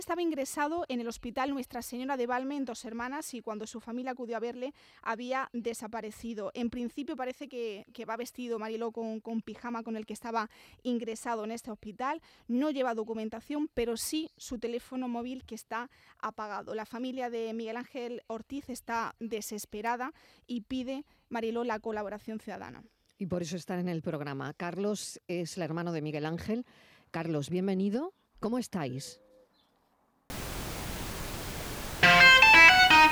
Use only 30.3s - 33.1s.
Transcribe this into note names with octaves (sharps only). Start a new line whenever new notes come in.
F3
C5
A5
E4
F#5
D#4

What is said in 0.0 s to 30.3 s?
estaba ingresado en el hospital Nuestra Señora de Valme en Dos Hermanas y cuando su familia acudió a verle había desaparecido. En principio parece que, va vestido Mariló con, con pijama con el que estaba ingresado en este hospital. No lleva documentación, pero sí su teléfono móvil que está apagado. La familia de Miguel Ángel Ortiz está desesperada y pide, Mariló, la colaboración ciudadana y por eso están en el programa. Carlos es el hermano de Miguel Ángel. Carlos, bienvenido. ¿Cómo estáis?